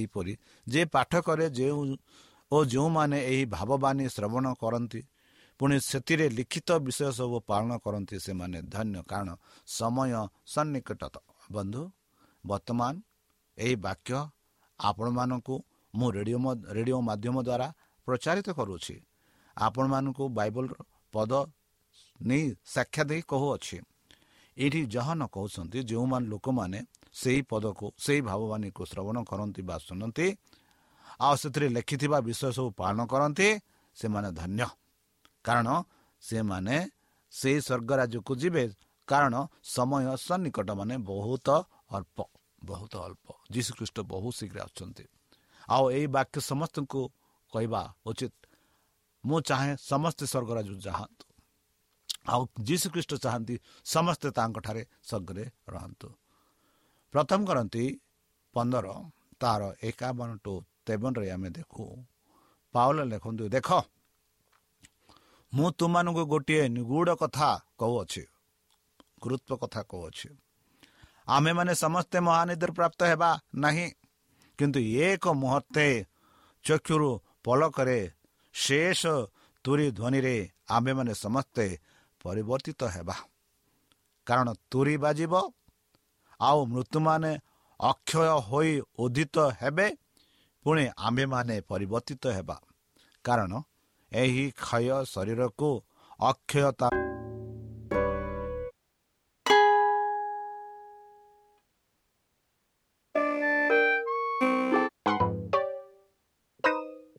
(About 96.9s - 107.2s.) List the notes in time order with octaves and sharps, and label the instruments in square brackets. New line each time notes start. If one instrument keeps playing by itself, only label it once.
[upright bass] D#2 A2 [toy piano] C#4 F#4 D5
[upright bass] D1 D#3 [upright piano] G3 D4 [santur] B4 C#5
[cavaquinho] G#4 B5
[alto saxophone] D4 [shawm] D5 [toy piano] D#5
[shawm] A5
[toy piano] A#4 [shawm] G5
[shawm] C#6
[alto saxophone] C4
[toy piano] E4 G#4 G5 [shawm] A4
[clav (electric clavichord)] G#2 [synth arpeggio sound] B4 F#5 C6
[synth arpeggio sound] F2 G#2 [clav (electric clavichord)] B4
[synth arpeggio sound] G4 D5 [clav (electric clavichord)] C#5
[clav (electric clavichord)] D#4 B4 C5 [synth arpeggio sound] D#6 E7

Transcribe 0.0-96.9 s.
ଏହିପରି ଯେ ପାଠକରେ ଯେଉଁ ଓ ଯେଉଁମାନେ ଏହି ଭାବବାଣୀ ଶ୍ରବଣ କରନ୍ତି ପୁଣି ସେଥିରେ ଲିଖିତ ବିଷୟ ସବୁ ପାଳନ କରନ୍ତି ସେମାନେ। ଧନ୍ୟ। କାରଣ ସମୟ ସନ୍ନିକଟ ବନ୍ଧୁ ବର୍ତ୍ତମାନ ଏହି ବାକ୍ୟ ଆପଣମାନଙ୍କୁ ମୁଁ ରେଡ଼ିଓ ରେଡ଼ିଓ ମାଧ୍ୟମ ଦ୍ୱାରା ପ୍ରଚାରିତ କରୁଛି। ଆପଣମାନଙ୍କୁ ବାଇବଲର ପଦ ନେଇ ସାକ୍ଷା ଦେଇ କହୁଅଛି। ଏଇଠି ଯାହା ନ କହୁଛନ୍ତି ଯେଉଁମାନେ ଲୋକମାନେ ସେହି ପଦକୁ ସେହି ଭାବବାଣୀକୁ ଶ୍ରବଣ କରନ୍ତି ବା ଶୁଣନ୍ତି ଆଉ ସେଥିରେ ଲେଖିଥିବା ବିଷୟ ସବୁ ପାଳନ କରନ୍ତି ସେମାନେ ଧନ୍ୟ। କାରଣ ସେମାନେ ସେହି ସ୍ୱର୍ଗ ରାଜ୍ୟକୁ ଯିବେ। କାରଣ ସମୟ ସନ୍ନିକଟ ମାନେ ବହୁତ ଅଳ୍ପ ବହୁତ ଅଳ୍ପ। ଯୀଶୁଖ୍ରୀଷ୍ଟ ବହୁତ ଶୀଘ୍ର ଆସୁଛନ୍ତି। ଆଉ ଏହି ବାକ୍ୟ ସମସ୍ତଙ୍କୁ କହିବା ଉଚିତ। ମୁଁ ଚାହେଁ ସମସ୍ତେ ସ୍ୱର୍ଗରାଜ ଯାଆନ୍ତୁ। ଆଉ ଯୀଶୁଖ୍ରୀଷ୍ଟ ଚାହାନ୍ତି ସମସ୍ତେ ତାଙ୍କଠାରେ ସ୍ୱର୍ଗରେ ରହନ୍ତୁ। ପ୍ରଥମ କରନ୍ତି ପନ୍ଦର ତାର ଏକାବନ ଟୁ ତେବନରେ ଆମେ ଦେଖୁ। ପାଉଲ ଲେଖନ୍ତୁ ଦେଖ ମୁଁ ତୁମମାନଙ୍କୁ ଗୋଟିଏ ନିଗୁଢ଼ କଥା କହୁଅଛି। ଗୁରୁତ୍ୱ କଥା କହୁଅଛି। ଆମେମାନେ ସମସ୍ତେ ମହାନିଧିର ପ୍ରାପ୍ତ ହେବା ନାହିଁ। କିନ୍ତୁ ଏକ ମୁହୂର୍ତ୍ତେ ଚକ୍ଷୁରୁ ପଲକରେ ଶେଷ ତୁରି ଧ୍ୱନିରେ ଆମ୍ଭେମାନେ ସମସ୍ତେ ପରିବର୍ତ୍ତିତ ହେବା। କାରଣ ତୁରି ବାଜିବ ଆଉ ମୃତ୍ୟୁମାନେ ଅକ୍ଷୟ ହୋଇ ଉଦ୍ଧିତ ହେବେ ପୁଣି ଆମ୍ଭେମାନେ ପରିବର୍ତ୍ତିତ ହେବା। କାରଣ ଏହି କ୍ଷୟ ଶରୀରକୁ ଅକ୍ଷୟତା